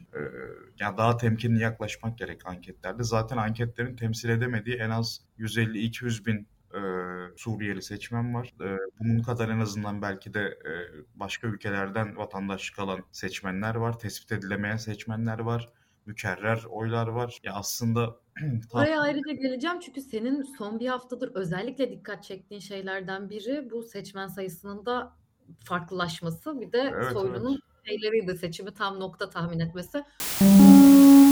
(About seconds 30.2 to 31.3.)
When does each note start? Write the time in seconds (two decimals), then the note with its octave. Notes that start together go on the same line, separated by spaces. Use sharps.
30.41 G3
30.59 C#4